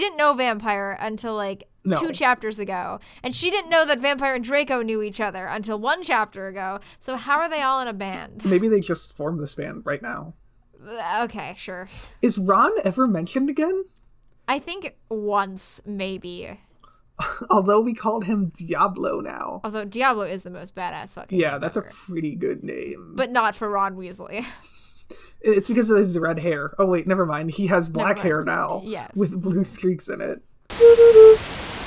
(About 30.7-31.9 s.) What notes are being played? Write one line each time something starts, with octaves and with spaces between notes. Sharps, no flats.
A#4
A#4
A4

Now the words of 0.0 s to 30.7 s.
didn't know vampire until like No. two chapters ago, and she didn't know that vampire and Draco knew each other until one chapter ago. So how are they all in a band? Maybe they just formed this band right now. Uh, Okay, sure. Is Ron ever mentioned again? I think once maybe. Although we called him Diablo now. Although Diablo is the most badass fucking. Yeah, that's a pretty good name. But not for Ron Weasley. It's because of his red hair. Oh wait, never mind. He has black hair now. Yes. With blue streaks in it.